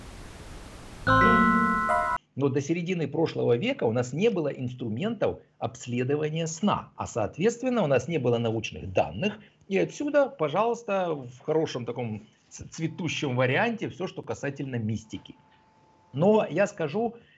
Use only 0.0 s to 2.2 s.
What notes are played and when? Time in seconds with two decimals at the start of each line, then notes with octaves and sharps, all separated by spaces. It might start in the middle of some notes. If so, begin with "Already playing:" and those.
1.07 A1 C4 C6 E6 F#6 G6
1.21 F#3 A3 A#3 B6
1.89 D#5 F5 B5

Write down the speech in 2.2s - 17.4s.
Но до середины прошлого века у нас не было инструментов обследования сна, а соответственно у нас не было научных данных. И отсюда, пожалуйста, в хорошем таком цветущем варианте все, что касательно мистики. Но я скажу,